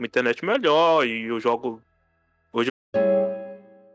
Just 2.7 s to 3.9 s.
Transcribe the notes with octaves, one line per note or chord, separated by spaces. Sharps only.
G3 C4 E4 G#4 C#5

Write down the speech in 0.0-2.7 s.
uma internet melhor e eu jogo. Hoje